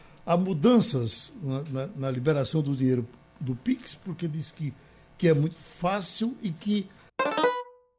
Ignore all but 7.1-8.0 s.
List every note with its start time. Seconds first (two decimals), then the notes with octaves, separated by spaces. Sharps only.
7.19 C5
7.25 D4
7.31 A4
7.37 D#4
7.43 B4